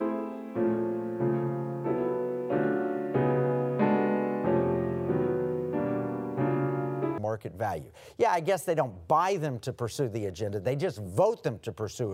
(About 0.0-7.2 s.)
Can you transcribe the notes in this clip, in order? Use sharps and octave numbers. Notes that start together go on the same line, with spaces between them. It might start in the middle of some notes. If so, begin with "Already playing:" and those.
Already playing: A3 C4 E4 G#4 C5
A#2 F3 A3 C#4
C#3 F3 A3
F#3 B3 E4 A4
D3 F#3 A3 C#4 F4
C#3 F#3 B3 D#4 G#4
G#3 B3 D4 F#4 A4
F2 C3 F3 A3 C#4
D#3 F#3 B3
B2 G3 A#3 D4
C#3 F#3 A#3 D4 F4
E4 G#4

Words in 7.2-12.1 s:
market value. Yeah, I guess they don't buy them to pursue the agenda, they just vote them to pursue